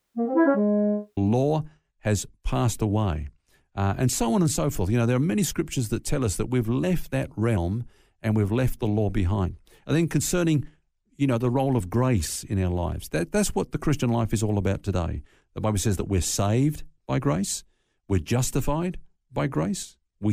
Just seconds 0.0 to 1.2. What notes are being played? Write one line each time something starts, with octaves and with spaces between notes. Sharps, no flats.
A#3
C4
E4
C#4
G#3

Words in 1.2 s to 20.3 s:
law has passed away. Uh, and so on and so forth. You know, there are many scriptures that tell us that we've left that realm and we've left the law behind. And then concerning, you know, the role of grace in our lives, that, that's what the Christian life is all about today. The Bible says that we're saved by grace, we're justified by grace, we